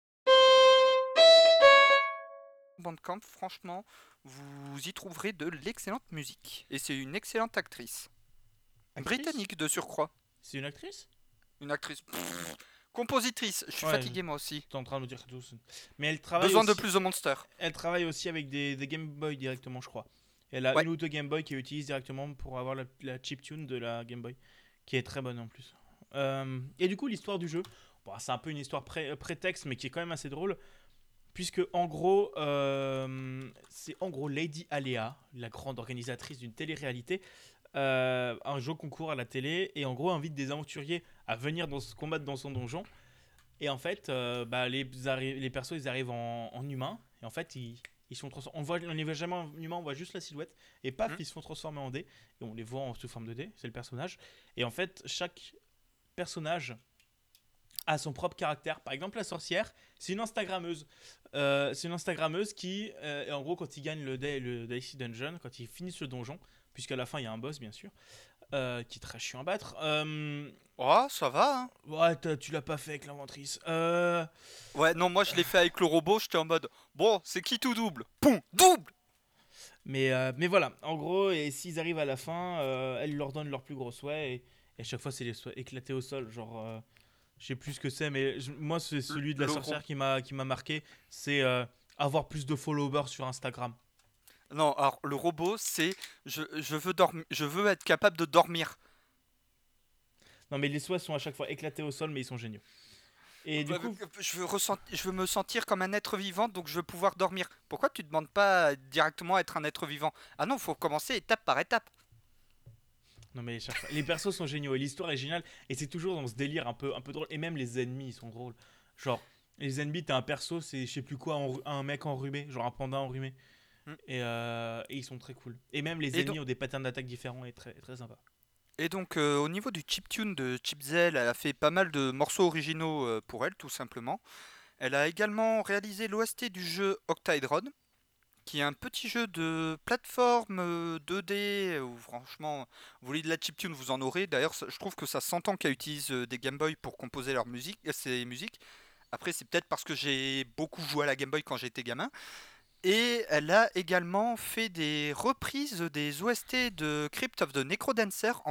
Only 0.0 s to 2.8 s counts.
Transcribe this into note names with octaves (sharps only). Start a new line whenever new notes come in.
C5
E5
C#5